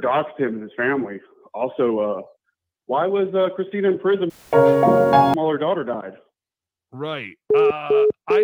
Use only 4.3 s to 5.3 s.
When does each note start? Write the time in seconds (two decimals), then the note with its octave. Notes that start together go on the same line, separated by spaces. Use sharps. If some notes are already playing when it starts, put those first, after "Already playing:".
4.53 C#3 A#4 C#5
4.82 F#3 A#3 C#5 F5
5.13 C#3 F5 G#5